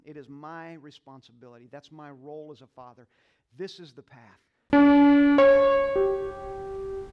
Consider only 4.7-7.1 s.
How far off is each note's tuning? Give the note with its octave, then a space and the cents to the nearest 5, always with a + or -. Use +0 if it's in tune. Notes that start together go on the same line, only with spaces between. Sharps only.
D4 -45
C#5 -20
G4 -15